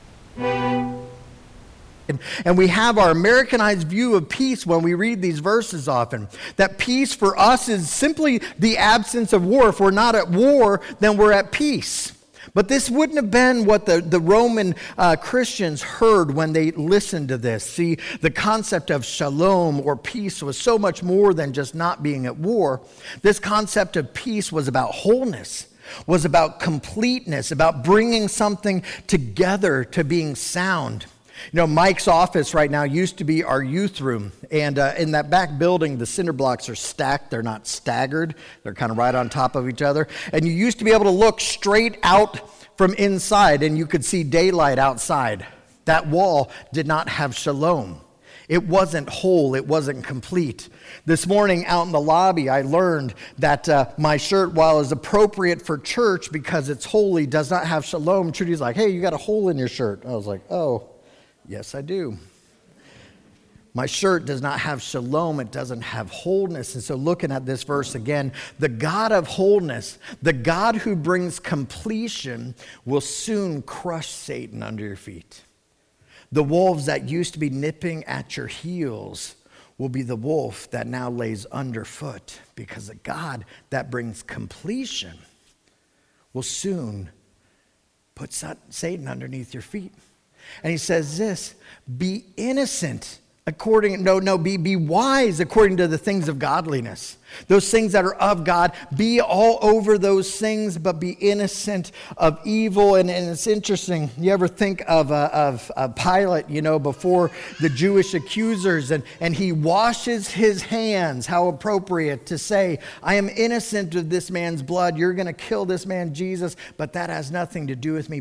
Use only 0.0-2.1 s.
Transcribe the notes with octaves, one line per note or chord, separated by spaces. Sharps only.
B2 B3 G4 B4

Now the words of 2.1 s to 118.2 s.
And, and we have our Americanized view of peace when we read these verses often. That peace for us is simply the absence of war. If we're not at war, then we're at peace. But this wouldn't have been what the, the Roman uh, Christians heard when they listened to this. See, the concept of shalom or peace was so much more than just not being at war. This concept of peace was about wholeness was about completeness, about bringing something together to being sound. You know, Mike's office right now used to be our youth room. And uh, in that back building, the cinder blocks are stacked. They're not staggered, they're kind of right on top of each other. And you used to be able to look straight out from inside and you could see daylight outside. That wall did not have shalom. It wasn't whole, it wasn't complete. This morning out in the lobby, I learned that uh, my shirt, while is appropriate for church because it's holy, does not have shalom. Trudy's like, hey, you got a hole in your shirt. I was like, oh, yes, I do. My shirt does not have shalom, it doesn't have wholeness. And so, looking at this verse again, the God of wholeness, the God who brings completion, will soon crush Satan under your feet. The wolves that used to be nipping at your heels will be the wolf that now lays underfoot because the God that brings completion will soon put Satan underneath your feet. And he says this be innocent according no no be be wise according to the things of godliness. Those things that are of god be all over those things but be innocent of evil. And, and it's interesting you ever think of, uh, of, of pilate you know before the jewish accusers and, and he washes his hands. How appropriate to say i am innocent of this man's blood. You're going to kill this man jesus but that has nothing to do with me.